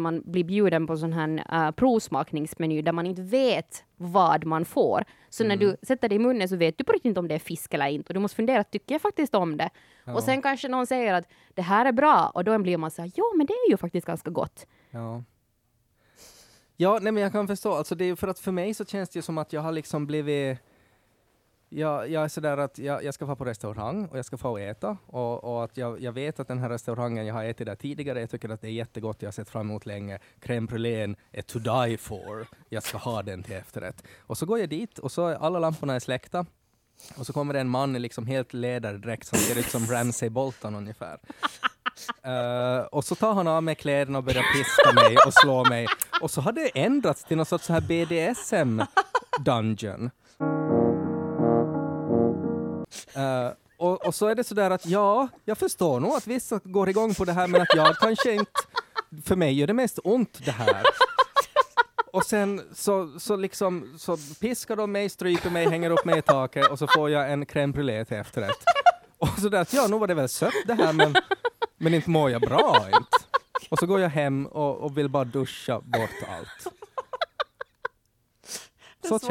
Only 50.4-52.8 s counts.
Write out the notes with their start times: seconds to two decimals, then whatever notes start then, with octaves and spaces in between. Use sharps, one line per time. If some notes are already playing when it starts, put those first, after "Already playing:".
Already playing: D#3 C#4
50.69 F#2 A#2
51.04 A#3
51.38 A#2 D#3
51.74 C#4
52.08 F#2 A#2
52.43 A#3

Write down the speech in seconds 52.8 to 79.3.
Eh, och, och så är det sådär att ja, jag förstår nog att vissa går igång på det här men att jag kanske inte, för mig gör det mest ont det här. Och sen så, så liksom så piskar de mig, stryper mig, hänger upp mig i taket och så får jag en crème brûlée till efterrätt. Och så där att ja, nu var det väl sött det här men, men inte mår jag bra inte. Och så går jag hem och, och vill bara duscha bort allt. Så svårt.